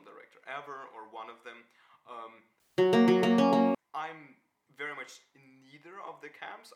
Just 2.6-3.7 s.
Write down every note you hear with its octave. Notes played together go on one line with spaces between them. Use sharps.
F#3
A#3
F#3
A#3
C#4
A#3